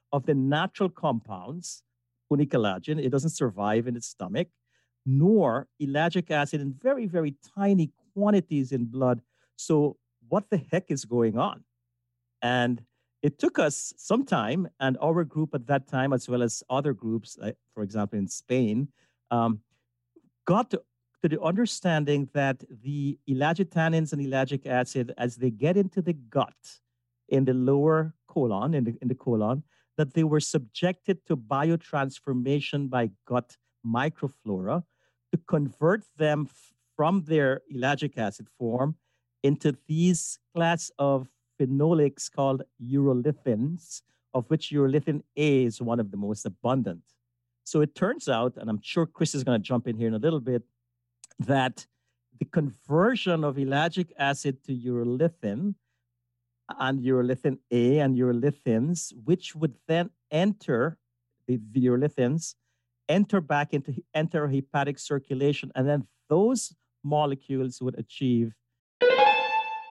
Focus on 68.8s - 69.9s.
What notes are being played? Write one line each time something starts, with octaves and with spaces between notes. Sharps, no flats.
B4
C5
G#5
A5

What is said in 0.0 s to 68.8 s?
of the natural compounds, punicalagin, it doesn't survive in its stomach, nor ellagic acid in very, very tiny quantities in blood. So, what the heck is going on? And it took us some time, and our group at that time, as well as other groups, uh, for example, in Spain, um, got to, to the understanding that the ellagitannins and ellagic acid, as they get into the gut in the lower colon, in the, in the colon, that they were subjected to biotransformation by gut microflora to convert them f- from their ellagic acid form into these class of phenolics called urolithins, of which urolithin A is one of the most abundant. So it turns out, and I'm sure Chris is going to jump in here in a little bit, that the conversion of ellagic acid to urolithin and urolithin A and urolithins, which would then enter the, the urolithins, enter back into enterohepatic circulation, and then those molecules would achieve